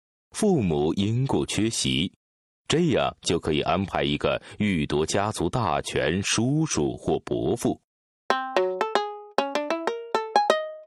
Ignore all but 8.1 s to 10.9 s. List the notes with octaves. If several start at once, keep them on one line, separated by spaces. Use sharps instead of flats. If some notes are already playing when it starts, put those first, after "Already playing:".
C4
F#3
A4
G#4
C#4
D4
E4
A#4
A4
G#5
D#5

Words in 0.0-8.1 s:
父母因故缺席，这样就可以安排一个欲夺家族大权叔叔或伯父，